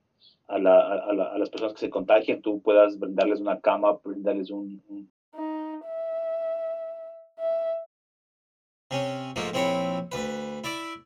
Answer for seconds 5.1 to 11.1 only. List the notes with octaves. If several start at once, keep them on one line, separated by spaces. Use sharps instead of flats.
D#4
E5
E5
C3 C#4
G#2 F3 A3 A#3
A#1 C4 E4 C#5 B5
D2 B4
E4 D5 E5